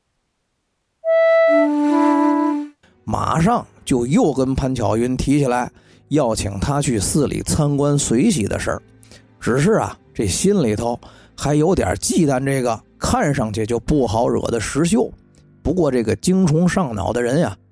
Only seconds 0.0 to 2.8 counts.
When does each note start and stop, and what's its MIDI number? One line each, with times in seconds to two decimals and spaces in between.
1.04 1.63 76
1.48 2.56 62
1.89 2.50 64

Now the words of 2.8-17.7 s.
马上就又跟潘巧云提起来要请他去寺里参观随喜的事儿，只是啊，这心里头还有点忌惮这个看上去就不好惹的石秀。不过这个精虫上脑的人呀，